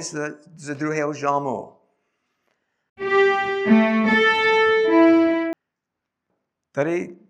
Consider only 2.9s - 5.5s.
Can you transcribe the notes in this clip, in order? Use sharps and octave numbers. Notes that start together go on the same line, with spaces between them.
G4
A3
A4
E4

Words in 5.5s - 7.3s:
Tady